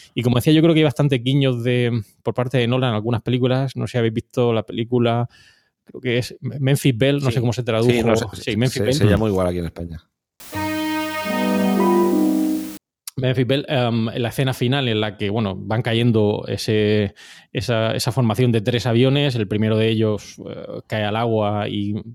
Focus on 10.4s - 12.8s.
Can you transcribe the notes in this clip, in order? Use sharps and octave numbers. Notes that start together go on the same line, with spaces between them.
G2 D#4
G3 A3 B3
F4 G4 B5
C4 D#4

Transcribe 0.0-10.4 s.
Y como decía, yo creo que hay bastantes guiños de, por parte de Nolan en algunas películas. No sé si habéis visto la película, creo que es Memphis Bell, no sé cómo se tradujo. Sí, Memphis Bell. Se llama igual aquí en España.